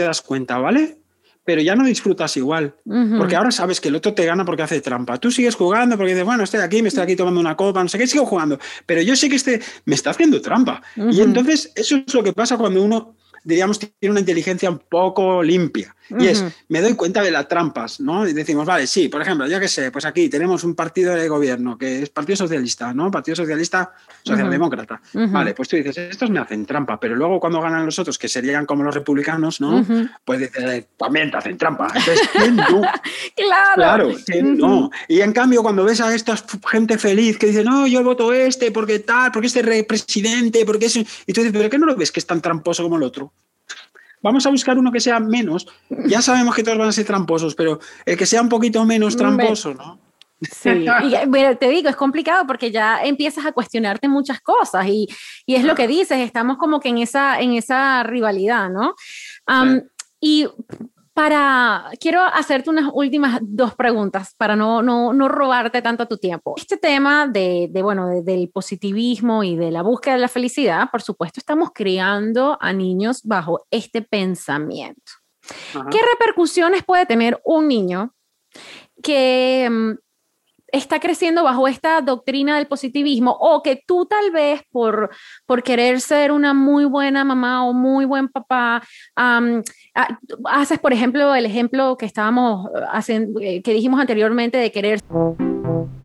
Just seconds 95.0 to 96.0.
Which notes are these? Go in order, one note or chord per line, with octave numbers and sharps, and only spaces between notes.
C3 E3
F#3 C4 E4 G4
C3 E3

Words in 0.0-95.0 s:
das cuenta, ¿vale? Pero ya no disfrutas igual, porque ahora sabes que el otro te gana porque hace trampa. Tú sigues jugando porque dices, bueno, estoy aquí, me estoy aquí tomando una copa, no sé qué, sigo jugando, pero yo sé que este me está haciendo trampa. Y entonces eso es lo que pasa cuando uno diríamos, tiene una inteligencia un poco limpia. Y es, me doy cuenta de las trampas, ¿no? Y decimos, vale, sí, por ejemplo, yo qué sé, pues aquí tenemos un partido de gobierno que es Partido Socialista, ¿no? Partido Socialista Socialdemócrata. Vale, pues tú dices, estos me hacen trampa, pero luego cuando ganan los otros, que serían como los republicanos, ¿no? Pues dices, también te hacen trampa. Entonces, no? claro. Claro, no? Y en cambio, cuando ves a esta gente feliz que dice, no, yo voto este, porque tal, porque este presidente, porque es... Y tú dices, ¿pero qué no lo ves que es tan tramposo como el otro? Vamos a buscar uno que sea menos. Ya sabemos que todos van a ser tramposos, pero el que sea un poquito menos tramposo, ¿no? Sí, y, te digo, es complicado porque ya empiezas a cuestionarte muchas cosas y, y, es lo que dices, estamos como que en esa, en esa rivalidad, ¿no? Y para, quiero hacerte unas últimas dos preguntas para no, no, no robarte tanto tu tiempo. Este tema de, de bueno, del positivismo y de la búsqueda de la felicidad, por supuesto, estamos criando a niños bajo este pensamiento. ¿Qué repercusiones puede tener un niño que mm, está creciendo bajo esta doctrina del positivismo o que tú tal vez por, por querer ser una muy buena mamá o muy buen papá, haces, por ejemplo, el ejemplo que estábamos eh, haciendo, eh, que dijimos anteriormente de querer